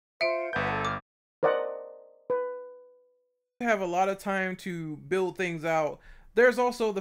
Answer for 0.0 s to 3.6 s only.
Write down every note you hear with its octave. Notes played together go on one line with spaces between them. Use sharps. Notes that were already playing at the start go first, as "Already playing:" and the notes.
F4 C5 E5 C#7 D7
G1 B4 F#5 A5 G6
A4
D6 F6
A#4 C5 D5 D#5 F#5
B4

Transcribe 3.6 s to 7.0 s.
have a lot of time to build things out, there's also the